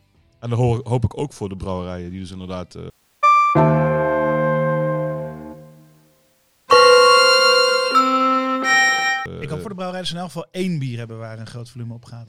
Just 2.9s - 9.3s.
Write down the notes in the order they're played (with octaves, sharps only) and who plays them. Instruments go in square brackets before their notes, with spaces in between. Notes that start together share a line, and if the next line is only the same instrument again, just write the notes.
[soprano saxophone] D6
[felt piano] D#2 E5 A5 [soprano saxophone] C5
[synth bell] B4 C#6 [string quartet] C5 F6
[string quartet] C4 [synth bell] E6
[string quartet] G5 A#6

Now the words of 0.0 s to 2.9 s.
En dan hoor- hoop ik ook voor de brouwerijen die dus inderdaad.